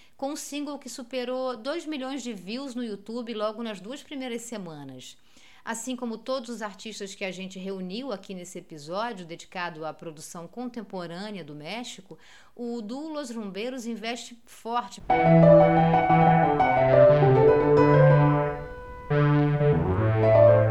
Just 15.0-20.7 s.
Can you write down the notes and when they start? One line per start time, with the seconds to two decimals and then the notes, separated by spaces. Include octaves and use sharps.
15.09 E3 F#5
15.26 E5
15.43 D5
15.60 F#5
15.76 G5
15.93 F#5
16.09 E3 F#5
16.21 G5
16.27 E3 F#5
16.43 D3 G5
16.59 C3 F#5
16.77 E5
16.93 D5
17.09 D3
17.22 C3 G4
17.35 A4
17.43 D3 B4
17.60 A4
17.77 B4
17.94 C5
18.10 B4
19.10 D3
19.60 D3
19.73 E2
19.85 F#2
19.97 A2
20.23 E5
20.35 D5
20.48 C5